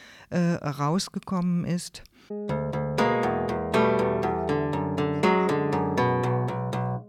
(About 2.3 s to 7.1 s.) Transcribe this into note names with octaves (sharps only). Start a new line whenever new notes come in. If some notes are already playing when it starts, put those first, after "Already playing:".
Already playing: G#3
D2
D2
B2 G#3 A#3
E2
E2
B2 G3 A3
E2
E2
D3
F#2
D3
F#2 F#3 G#3
D3
F#2
B2
B1
B1
B1